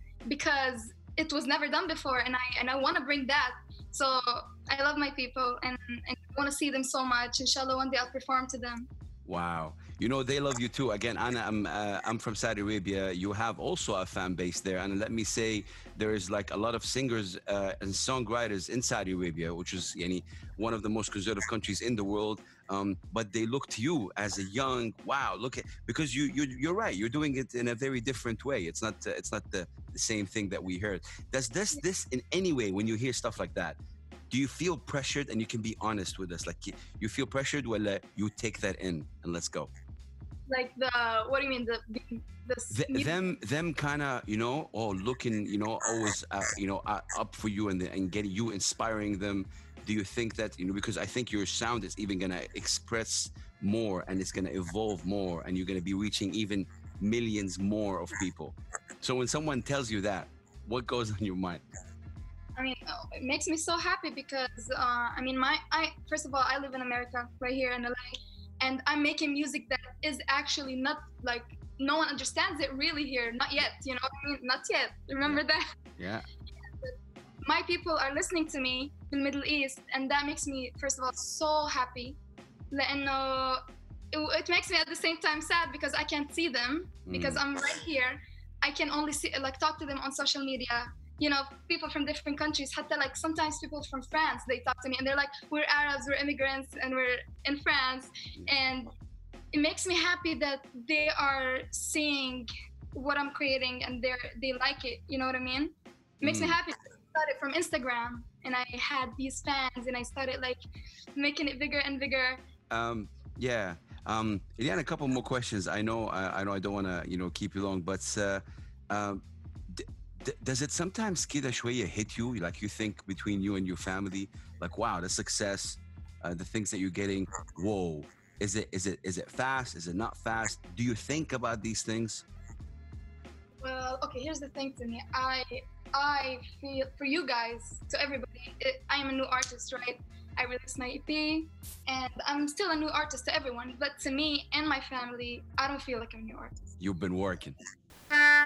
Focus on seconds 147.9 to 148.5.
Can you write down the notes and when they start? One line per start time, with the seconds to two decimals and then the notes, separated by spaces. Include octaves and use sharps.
148.12 D4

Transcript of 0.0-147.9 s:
because it was never done before, and I and I want to bring that. So I love my people, and, and I want to see them so much. Inshallah, one day I'll perform to them. Wow. You know, they love you too. Again, Anna, I'm, uh, I'm from Saudi Arabia. You have also a fan base there. And let me say, there is like a lot of singers uh, and songwriters in Saudi Arabia, which is yani, one of the most conservative countries in the world. Um, but they look to you as a young, wow, look at, because you, you, you're right. You're doing it in a very different way. It's not, uh, it's not the, the same thing that we heard. Does this, this in any way, when you hear stuff like that, do you feel pressured? And you can be honest with us. Like you, feel pressured well uh, you take that in and let's go. Like the what do you mean? The the, the Th- them them kind of you know or looking you know always uh, you know uh, up for you and and getting you inspiring them. Do you think that you know because i think your sound is even going to express more and it's going to evolve more and you're going to be reaching even millions more of people. So when someone tells you that what goes on your mind I mean, oh, it makes me so happy because uh, I mean, my I first of all, I live in America, right here in LA, and I'm making music that is actually not like no one understands it really here, not yet. You know, what I mean, not yet. Remember that yeah my people are listening to me in the Middle East, and that makes me first of all so happy. لأنه it, it makes me at the same time sad because I can't see them because I'm right here. I can only see like talk to them on social media. you know people from different countries حتى like sometimes people from France they talk to me and they're like we're Arabs we're immigrants and we're in France. Mm. And it makes me happy that they are seeing what I'm creating and they're they like it you know what I mean? It makes mm. me happy. I started from Instagram and I had these fans and I started like making it bigger and bigger. Um yeah. Um Elyanna a couple more questions. I know I, I know I don't want to you know keep you long but uh, um uh, does it sometimes kida shwaya hit you? Like you think between you and your family like wow the success uh, the things that you're getting whoa is it is it is it fast? Is it not fast? Do you think about these things? Well okay here's the thing to me. I i feel for you guys to everybody it, i am a new artist right? I released my ep and i'm still a new artist to everyone but to me and my family i don't feel like i'm a new artist. You've been working.